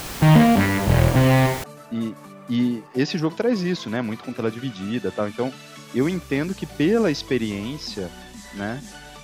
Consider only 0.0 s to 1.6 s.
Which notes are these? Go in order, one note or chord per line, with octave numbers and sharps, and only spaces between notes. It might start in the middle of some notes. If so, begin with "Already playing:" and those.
D#3
A#3
G2
E1
C3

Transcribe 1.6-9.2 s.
E, e esse jogo traz isso, né? Muito com tela dividida e tal. Então, eu entendo que pela experiência, né?